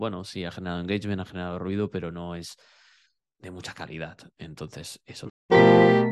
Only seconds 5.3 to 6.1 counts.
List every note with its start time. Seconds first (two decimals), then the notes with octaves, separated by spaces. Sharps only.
5.52 B2 F3 A3 G4 A#4 B6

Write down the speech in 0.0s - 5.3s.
bueno, sí, ha generado engagement, ha generado ruido, pero no es de mucha calidad. Entonces, eso mm.